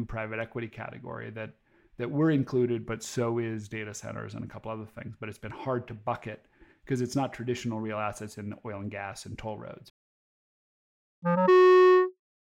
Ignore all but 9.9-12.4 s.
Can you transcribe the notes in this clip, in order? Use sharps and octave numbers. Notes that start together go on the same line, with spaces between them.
F3
F#3
F#4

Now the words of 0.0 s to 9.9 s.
private equity category that that we're included, but so is data centers and a couple other things. But it's been hard to bucket because it's not traditional real assets in oil and gas and toll roads.